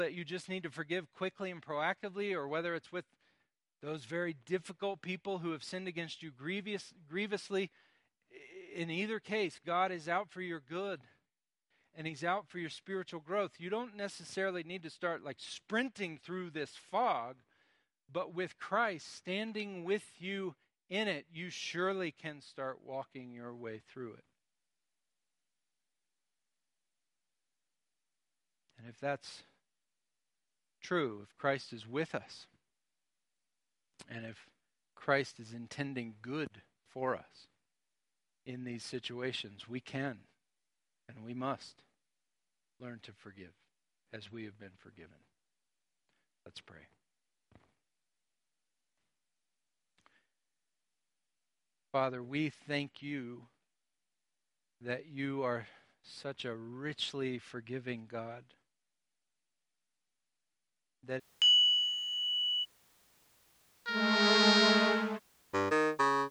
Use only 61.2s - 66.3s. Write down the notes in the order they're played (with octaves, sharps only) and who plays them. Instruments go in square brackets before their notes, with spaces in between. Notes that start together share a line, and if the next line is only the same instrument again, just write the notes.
[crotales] F#7
[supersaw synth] G#3 A3 [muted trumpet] A#4
[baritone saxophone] G2
D#3
C#3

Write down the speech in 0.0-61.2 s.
that you just need to forgive quickly and proactively, or whether it's with those very difficult people who have sinned against you grievous, grievously, in either case, God is out for your good. and He's out for your spiritual growth. You don't necessarily need to start like sprinting through this fog, but with Christ standing with you in it, you surely can start walking your way through it. And if that's true, if Christ is with us, and if Christ is intending good for us in these situations, we can and we must learn to forgive as we have been forgiven. Let's pray. Father, we thank you that you are such a richly forgiving God. That